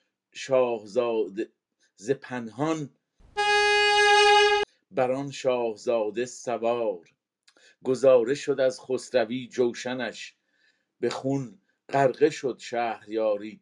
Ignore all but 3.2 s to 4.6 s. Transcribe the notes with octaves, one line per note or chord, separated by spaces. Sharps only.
G#4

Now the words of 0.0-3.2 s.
شاهزاده ز پنهان